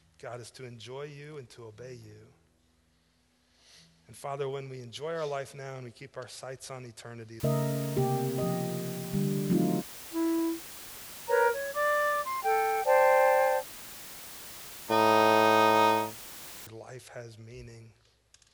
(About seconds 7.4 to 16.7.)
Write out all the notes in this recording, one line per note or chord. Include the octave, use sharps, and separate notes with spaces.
C#3 A3 A#4 D#5 E5
C3 A#3 G4
F3 G4 D#5
D3 G3
F3 F#3 A3 C4 D#4 F4
E4
A#4 B4 C#5 A#5
C#5
D5 D6
C6
A4 G5
C5 D5 G5 A5
A2 D#4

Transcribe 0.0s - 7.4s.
God, is to enjoy you and to obey you. And Father, when we enjoy our life now and we keep our sights on eternity,